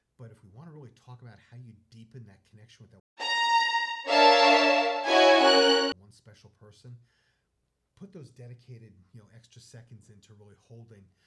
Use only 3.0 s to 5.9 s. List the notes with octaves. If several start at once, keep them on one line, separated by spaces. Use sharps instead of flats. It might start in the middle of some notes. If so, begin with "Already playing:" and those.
A#5
D4 A#4 C#5 E5 F5 A5
E4 F#4 C#5 D#5 G#5
C#4 A#4 F#6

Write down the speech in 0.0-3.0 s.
But if we want to really talk about how you deepen that connection with that